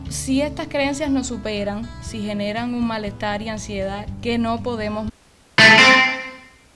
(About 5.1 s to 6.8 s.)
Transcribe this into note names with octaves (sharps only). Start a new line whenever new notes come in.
A3
C4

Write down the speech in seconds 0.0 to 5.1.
si estas creencias nos superan, si generan un malestar y ansiedad que no podemos